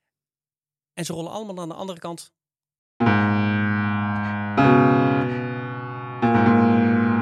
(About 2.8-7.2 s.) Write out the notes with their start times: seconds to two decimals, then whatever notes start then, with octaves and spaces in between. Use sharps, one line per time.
3.00 A#2
3.06 G#2
4.58 C#3
4.64 B2
6.22 A#2
6.34 G#2
6.46 A#2